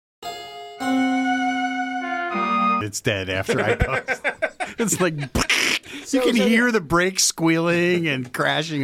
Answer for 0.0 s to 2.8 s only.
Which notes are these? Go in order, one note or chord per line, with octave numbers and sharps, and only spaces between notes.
G#4 F5
C4 F#5 C6
F4
G3 A#3 D#6